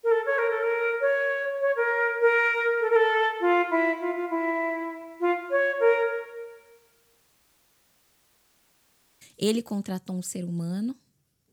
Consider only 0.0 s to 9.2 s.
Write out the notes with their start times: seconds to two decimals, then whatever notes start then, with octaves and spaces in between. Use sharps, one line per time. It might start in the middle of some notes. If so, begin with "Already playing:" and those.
0.04 A#4
0.11 A4
0.26 C#5
0.38 A#4
0.50 A4
0.62 A#4
1.01 C#5
1.61 C#5
1.76 A#4
2.21 A#4
2.81 A4
2.90 A#4
2.96 A4
3.41 F4
3.71 E4
4.01 F4
4.15 F4
4.30 E4
5.20 F4
5.51 C#5
5.80 A#4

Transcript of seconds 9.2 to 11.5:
Ele contratou um ser humano